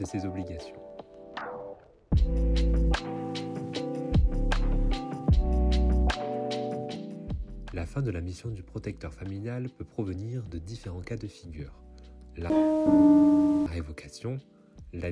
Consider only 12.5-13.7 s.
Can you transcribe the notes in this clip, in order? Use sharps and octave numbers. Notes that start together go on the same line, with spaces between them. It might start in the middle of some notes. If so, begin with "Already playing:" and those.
Already playing: D#4
D4